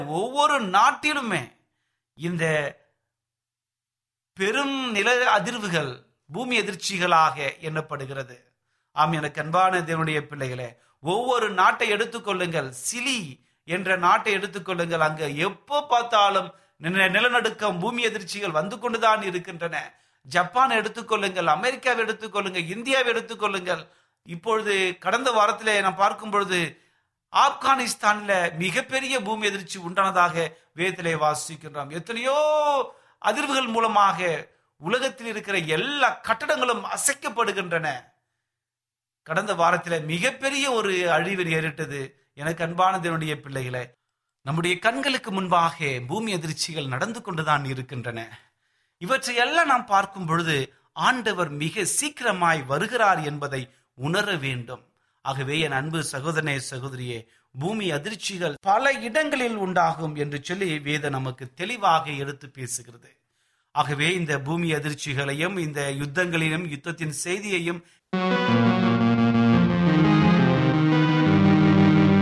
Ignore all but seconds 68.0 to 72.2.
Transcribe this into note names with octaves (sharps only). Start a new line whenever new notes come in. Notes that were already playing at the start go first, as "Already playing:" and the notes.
F#3
B3
A#2
F#3
A#2
A#2
A#2
A#2
F2
F2
D#3
G#3
F2
C3
D#3
D#3
B3
D#3
G2
D#3
G2
D#3
G2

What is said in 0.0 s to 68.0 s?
ஒவ்வொரு நாட்டிலுமே இந்த பெரும் நில அதிர்வுகள் பூமி எதிர்ச்சிகளாக எண்ணப்படுகிறது. ஆம் எனக்கு அன்பான தேவனுடைய பிள்ளைகளே ஒவ்வொரு நாட்டை எடுத்துக்கொள்ளுங்கள் சிலி என்ற நாட்டை எடுத்துக்கொள்ளுங்கள் அங்க எப்போ பார்த்தாலும் நிலநடுக்கம் பூமி எதிர்ச்சிகள் வந்து கொண்டுதான் இருக்கின்றன. ஜப்பான் எடுத்துக்கொள்ளுங்கள் அமெரிக்காவை எடுத்துக்கொள்ளுங்கள் இந்தியாவை எடுத்துக்கொள்ளுங்கள் இப்பொழுது கடந்த வாரத்தில் நான் பார்க்கும் பொழுது ஆப்கானிஸ்தான்ல மிகப்பெரிய பூமி எதிர்ச்சி உண்டானதாக வேதத்திலே வாசிக்கின்றோம். எத்தனையோ அதிர்வுகள் மூலமாக உலகத்தில் இருக்கிற எல்லா கட்டடங்களும் அசைக்கப்படுகின்றன. கடந்த வாரத்தில் மிகப்பெரிய ஒரு அழிவு ஏறிட்டது எனக்கு அன்பான பிள்ளைகளை. நம்முடைய கண்களுக்கு முன்பாக பூமி அதிர்ச்சிகள் நடந்து கொண்டுதான் இருக்கின்றன. இவற்றை எல்லாம் நாம் பார்க்கும் பொழுது ஆண்டவர் மிக சீக்கிரமாய் வருகிறார் என்பதை உணர வேண்டும். ஆகவே என் அன்பு சகோதரனே சகோதரியே பூமி அதிர்ச்சிகள் பல இடங்களில் உண்டாகும் என்று சொல்லி வேத நமக்கு தெளிவாக எடுத்து பேசுகிறது. ஆகவே இந்த பூமி அதிர்ச்சிகளையும் இந்த யுத்தங்களிலும் யுத்தத்தின் செய்தியையும்